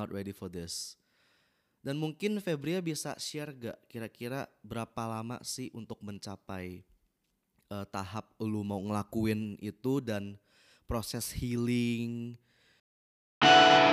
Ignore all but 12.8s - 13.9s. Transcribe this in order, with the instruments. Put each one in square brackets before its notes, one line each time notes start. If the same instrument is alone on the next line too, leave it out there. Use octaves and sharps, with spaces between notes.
[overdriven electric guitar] D3 E3 [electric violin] F#5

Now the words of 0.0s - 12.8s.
not ready for this. Dan mungkin Febria bisa share gak kira-kira berapa lama sih untuk mencapai uh, tahap lu mau ngelakuin itu dan proses healing